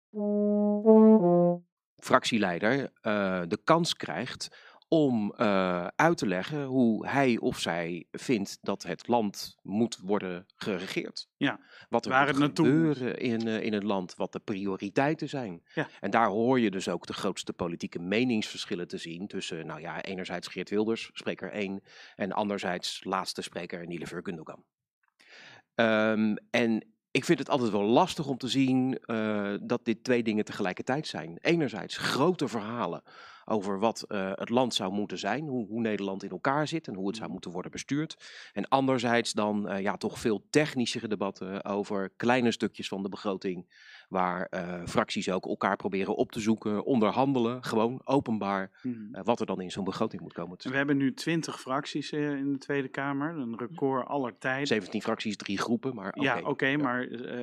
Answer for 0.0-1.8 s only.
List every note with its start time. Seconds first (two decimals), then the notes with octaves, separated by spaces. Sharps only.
0.16 G#3
0.85 A3
1.20 F3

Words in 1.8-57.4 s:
fractieleider uh, de kans krijgt om uh, uit te leggen hoe hij of zij vindt dat het land moet worden geregeerd. Ja, wat er waar moet gebeuren in, uh, in het land, wat de prioriteiten zijn. Ja. En daar hoor je dus ook de grootste politieke meningsverschillen te zien tussen, nou ja, enerzijds Geert Wilders, spreker 1, en anderzijds laatste spreker Nilever Gundogan. Um, en ik vind het altijd wel lastig om te zien uh, dat dit twee dingen tegelijkertijd zijn. Enerzijds grote verhalen over wat uh, het land zou moeten zijn, hoe, hoe, Nederland in elkaar zit en hoe het zou mm. moeten worden bestuurd. En anderzijds dan uh, ja, toch veel technischere debatten over kleine stukjes van de begroting, waar uh, fracties ook elkaar proberen op te zoeken, onderhandelen, gewoon openbaar, mm. wat er dan in zo'n begroting moet komen. We hebben nu twintig fracties in de Tweede Kamer, een record aller tijden. 17 fracties, drie groepen, maar okay. Ja, oké, okay, maar